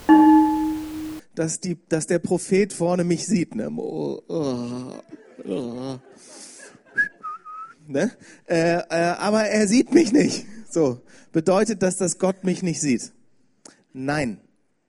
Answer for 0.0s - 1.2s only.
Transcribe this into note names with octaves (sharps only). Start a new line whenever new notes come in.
D#4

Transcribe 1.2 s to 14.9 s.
dass, die, dass der Prophet vorne mich sieht. Ne? Oh, oh, oh. Ne? Äh, äh, aber er sieht mich nicht. So bedeutet das, dass Gott mich nicht sieht? Nein.